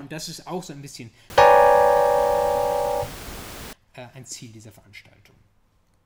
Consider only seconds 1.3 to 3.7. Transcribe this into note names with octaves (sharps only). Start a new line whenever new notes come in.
B4 C#5 D5 G5 G#5 A#5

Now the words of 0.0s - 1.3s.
Und das ist auch so ein bisschen